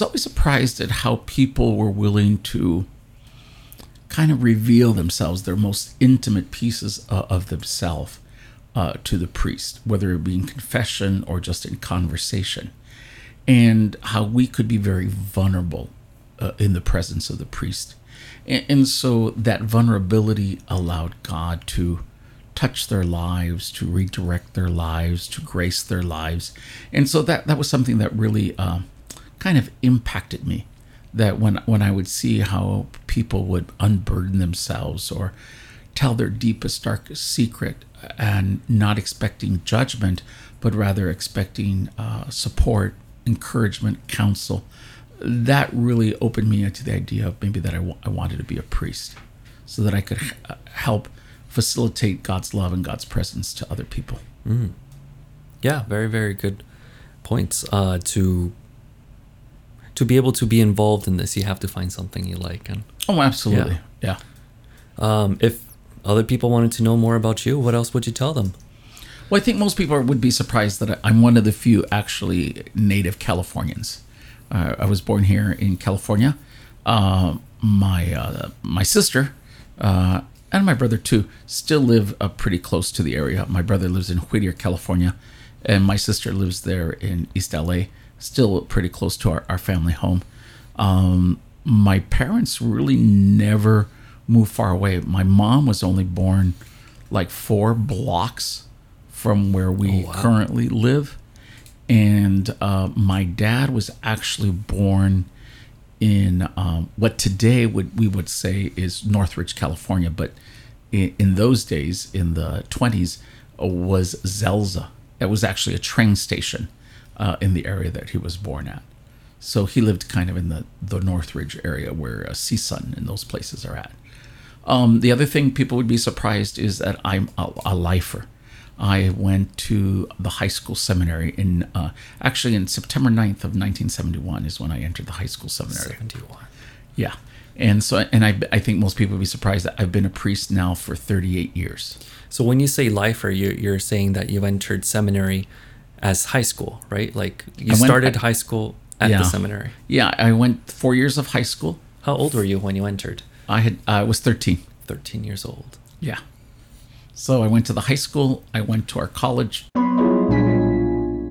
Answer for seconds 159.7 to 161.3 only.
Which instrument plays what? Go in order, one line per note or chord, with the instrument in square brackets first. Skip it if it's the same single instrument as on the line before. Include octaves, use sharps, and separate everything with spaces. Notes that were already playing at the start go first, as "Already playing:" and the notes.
[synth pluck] F#3 B3 C#5 B5 C6
G3 E4 F4 G#4 C#5 D#5
B1 A#2 D4 G#5 B6
F4